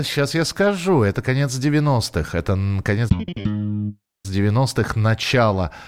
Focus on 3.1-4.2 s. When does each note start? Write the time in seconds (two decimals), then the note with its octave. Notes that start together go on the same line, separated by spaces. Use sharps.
3.11 F2
3.19 A3
3.28 F3
3.36 G2
3.45 G#2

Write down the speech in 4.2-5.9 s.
90-х, начало